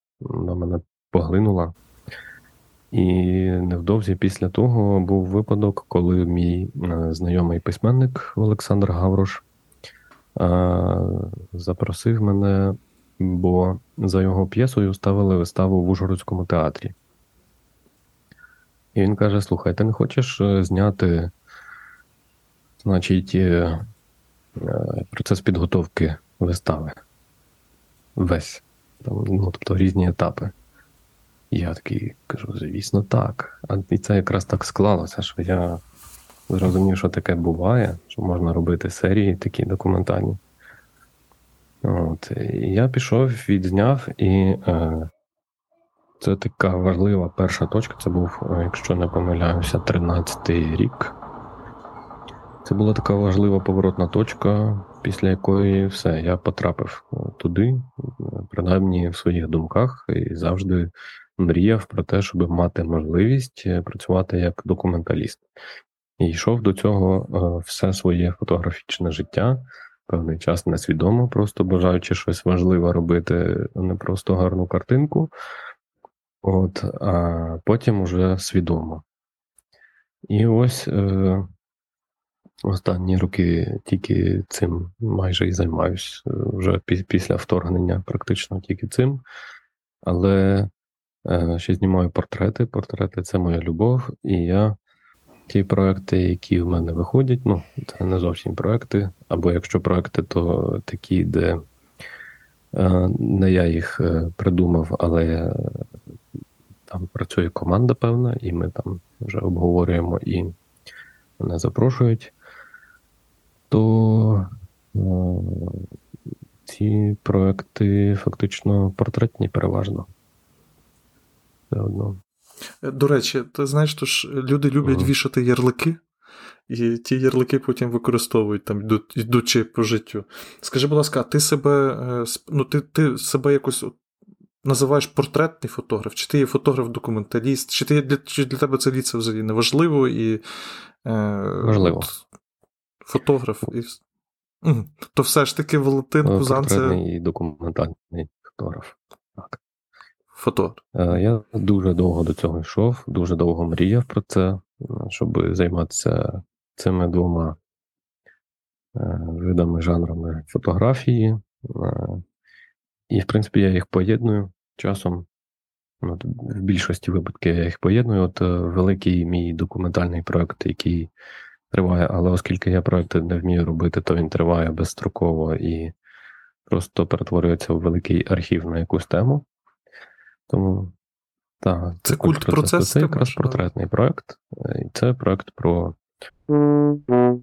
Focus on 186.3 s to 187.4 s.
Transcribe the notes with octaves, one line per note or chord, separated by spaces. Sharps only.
D3
B2